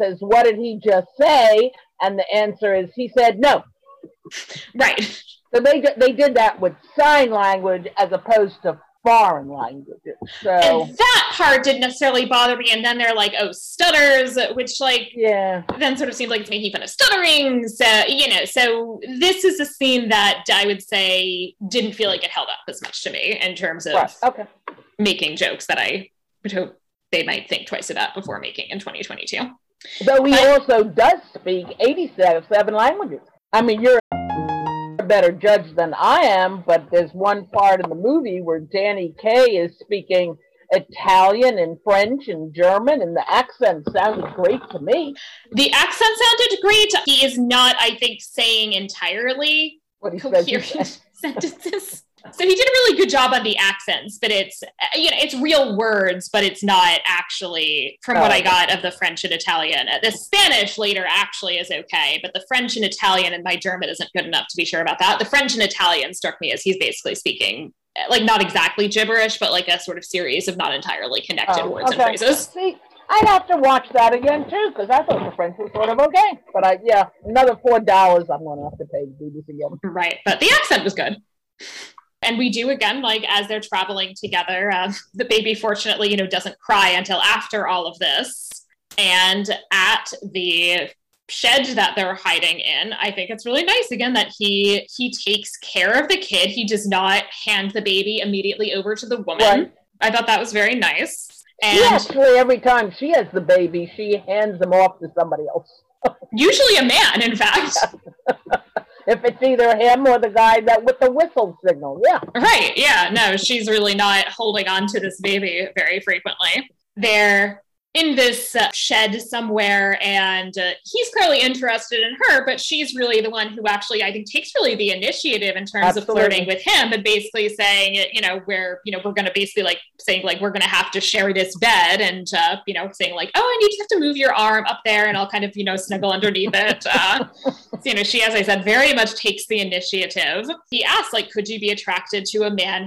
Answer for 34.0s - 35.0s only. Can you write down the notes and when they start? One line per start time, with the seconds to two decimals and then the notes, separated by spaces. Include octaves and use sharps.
34.12 F2 F5
34.30 G#5
34.36 D#3
34.49 G#5
34.61 D#3
34.66 A#5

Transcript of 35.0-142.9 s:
a better judge than I am, but there's one part in the movie where Danny Kaye is speaking Italian and French and German, and the accent sounded great to me. The accent sounded great. He is not, I think, saying entirely what he coherent sentences so he did a really good job on the accents but it's you know it's real words but it's not actually from what oh. i got of the french and italian the spanish later actually is okay but the french and italian and my german isn't good enough to be sure about that the french and italian struck me as he's basically speaking like not exactly gibberish but like a sort of series of not entirely connected oh, words okay. and phrases See, I'd have to watch that again too, because I thought the French was sort of okay. But I, yeah, another four dollars I'm going to have to pay to do this again. Right, but the accent was good and we do again like as they're traveling together uh, the baby fortunately you know doesn't cry until after all of this. And at the shed that they're hiding in i think it's really nice again that he he takes care of the kid. He does not hand the baby immediately over to the woman. Right. i thought that was very nice. And actually every time she has the baby she hands them off to somebody else. Usually a man in fact if it's either him or the guy that with the whistle signal. Yeah. Right. Yeah. No, she's really not holding on to this baby very frequently. They're in this uh, shed somewhere and uh, he's clearly interested in her but she's really the one who actually i think takes really the initiative in terms Absolutely. of flirting with him and basically saying you know we're you know we're going to basically like saying like we're going to have to share this bed and uh, you know saying like oh i need you to move your arm up there and i'll kind of you know snuggle underneath it uh, so, you know she as i said very much takes the initiative he asks like could you be attracted to a man